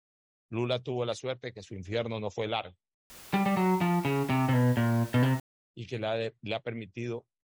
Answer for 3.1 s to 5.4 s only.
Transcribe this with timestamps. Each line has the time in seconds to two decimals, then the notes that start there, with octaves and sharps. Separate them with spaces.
3.34 G3
3.46 G3
3.57 F#3
3.81 F3
4.05 C#3
4.30 C3
4.49 C3
4.53 B2
4.77 A#2
5.14 B2
5.23 C3